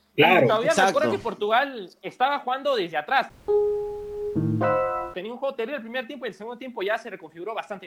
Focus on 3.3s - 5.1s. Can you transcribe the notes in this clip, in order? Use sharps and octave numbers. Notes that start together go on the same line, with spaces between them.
G#4
A2 D#3
F4 C5 D#5 F#5 B5 E6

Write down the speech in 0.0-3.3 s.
Claro, Y todavía exacto. me acuerdo que Portugal estaba jugando desde atrás.